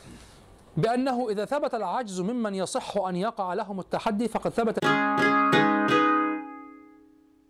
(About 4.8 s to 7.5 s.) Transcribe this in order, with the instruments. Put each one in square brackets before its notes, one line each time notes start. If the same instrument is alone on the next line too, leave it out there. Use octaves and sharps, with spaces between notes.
[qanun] G#3 C#4 G#4
G#3 C#4 G#4
G#3 D#4 G#4 B4
G#3 D#4 G#4 B4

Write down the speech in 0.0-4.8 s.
بأنه إذا ثبت العجز ممن يصح أن يقع لهم التحدي فقد ثبت